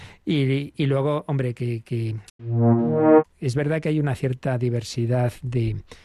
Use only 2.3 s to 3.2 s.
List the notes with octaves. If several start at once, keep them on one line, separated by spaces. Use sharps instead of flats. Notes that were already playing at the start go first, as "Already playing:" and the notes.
A#2
D#3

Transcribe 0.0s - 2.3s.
Y, y luego, hombre, que,